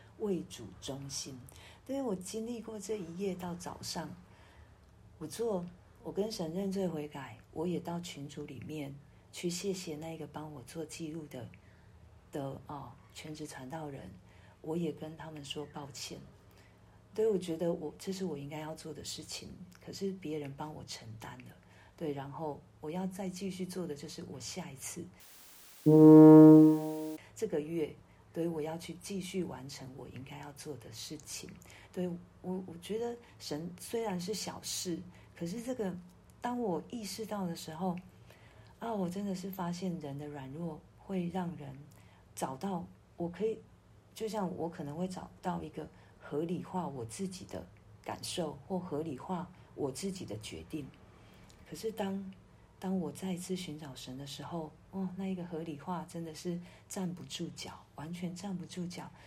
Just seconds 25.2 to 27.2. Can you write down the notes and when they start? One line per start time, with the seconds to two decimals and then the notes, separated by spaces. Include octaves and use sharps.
25.86 D#3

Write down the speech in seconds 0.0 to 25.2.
为主忠心。对我经历过这一夜到早上，我做，我跟神认罪悔改，我也到群组里面去谢谢那个帮我做记录的的哦全职传道人，我也跟他们说抱歉。对，我觉得我这是我应该要做的事情，可是别人帮我承担了。对，然后我要再继续做的就是我下一次